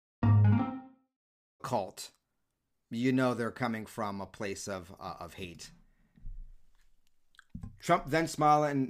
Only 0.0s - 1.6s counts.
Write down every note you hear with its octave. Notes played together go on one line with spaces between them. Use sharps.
G#2 A#3
G#3
A#3
C4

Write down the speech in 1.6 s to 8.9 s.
cult, you know they're coming from a place of uh, of hate. Trump then smiled and